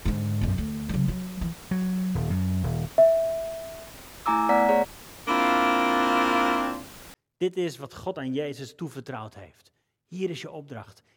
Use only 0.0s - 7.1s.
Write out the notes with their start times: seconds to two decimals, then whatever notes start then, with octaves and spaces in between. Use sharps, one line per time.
0.05 G#2 D3
0.41 B1 F#2
0.58 D2
0.89 C#3 F#3
1.08 F#3
1.41 E3
1.71 F#3
2.15 D#1
2.30 F#2
2.63 D#1
2.98 E5
4.26 A3 E4 G#5 A#5 D6 E6
4.49 A3 B3 D5 F#5 A#5 B6
4.69 G#4 C#5 D5 A#5
5.28 A#3 C4 D4 E4 F4 F5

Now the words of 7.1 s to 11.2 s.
Dit is wat God aan Jezus toevertrouwd heeft. Hier is je opdracht.